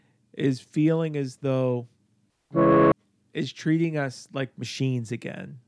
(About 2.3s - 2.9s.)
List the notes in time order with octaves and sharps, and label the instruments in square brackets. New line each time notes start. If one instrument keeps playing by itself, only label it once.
[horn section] C#3 E3 G#3 C#5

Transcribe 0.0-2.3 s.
is feeling as though